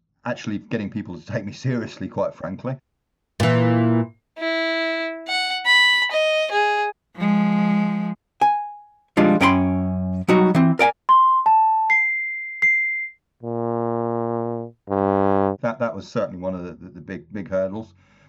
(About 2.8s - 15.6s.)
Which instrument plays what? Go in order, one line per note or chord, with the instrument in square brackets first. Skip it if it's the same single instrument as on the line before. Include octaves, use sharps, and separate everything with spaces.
[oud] A#2 E3
[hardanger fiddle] E4
F#5
B5
D#5
G#4
[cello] F3 G#3
[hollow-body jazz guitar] G#5
F3 G3 G#3 D4 F4
F#2 C#4 G5 B5 C6
F#3 G3 D#4 F#4
E3 C4
A#4 D5 G5 G#5
[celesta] C6
A5
C7
C7
[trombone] A#2
G2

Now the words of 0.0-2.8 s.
actually getting people to take me seriously, quite frankly.